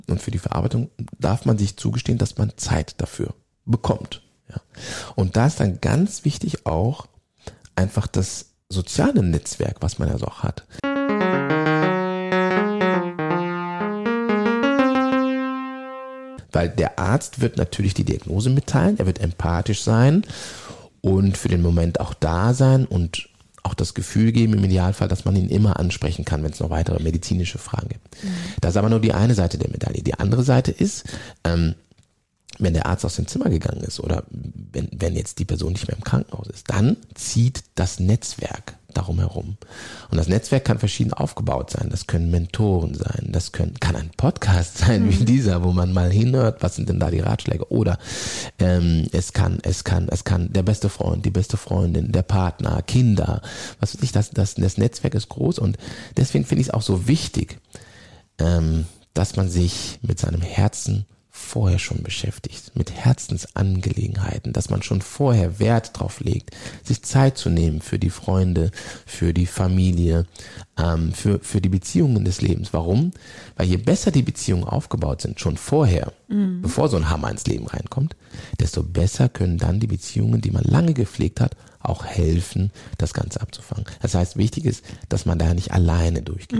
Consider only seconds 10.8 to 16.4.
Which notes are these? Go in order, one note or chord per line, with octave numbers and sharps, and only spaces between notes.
C#4
C#4
G#3
F#3
C#3
D#3
D#3
F#3
F#3
F#3
G#3
F#3
F3
D#3
F3
G#3
A#3
G#3
A#3
C#4
C4
C4
C4